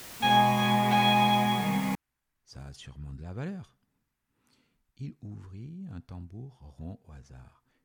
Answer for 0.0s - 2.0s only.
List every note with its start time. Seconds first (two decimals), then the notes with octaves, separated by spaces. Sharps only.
0.21 B2 G#3 G#5
0.57 G#5
0.90 G#5
1.59 C3 D#3 G3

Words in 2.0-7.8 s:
Ça a sûrement de la valeur. Il ouvrit un tambour rond au hasard.